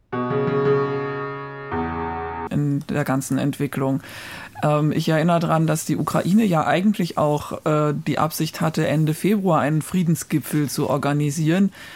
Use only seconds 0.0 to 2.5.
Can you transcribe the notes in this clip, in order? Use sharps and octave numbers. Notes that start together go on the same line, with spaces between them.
B2
C#3
C#3
C#3
E2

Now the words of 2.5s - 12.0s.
in der ganzen Entwicklung. Ähm, ich erinnere daran, dass die Ukraine ja eigentlich auch äh, die Absicht hatte, Ende Februar einen Friedensgipfel zu organisieren